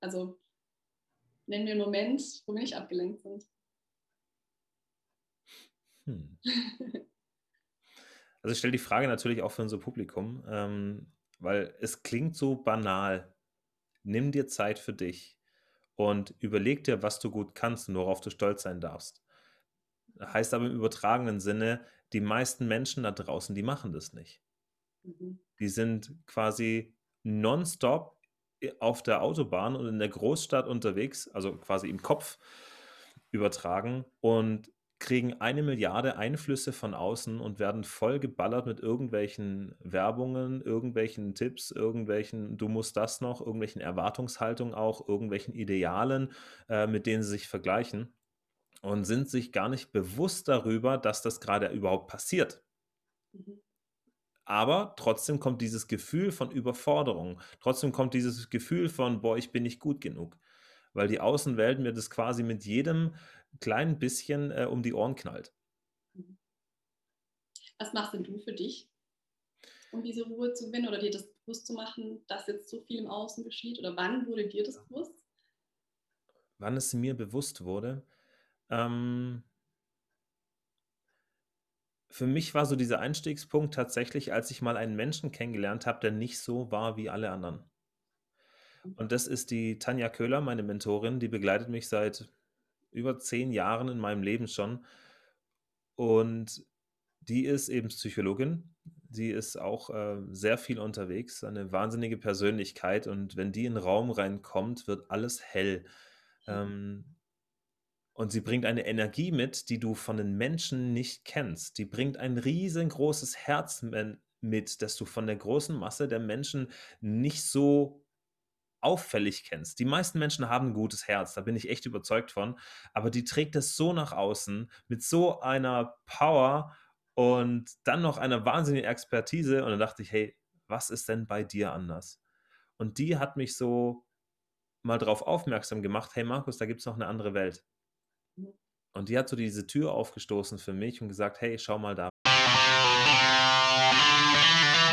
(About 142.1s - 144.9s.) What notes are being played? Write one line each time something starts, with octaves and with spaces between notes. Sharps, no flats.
C3
B2
C3
B2
D3
C3
C3
D3
D3
E3
D3
E3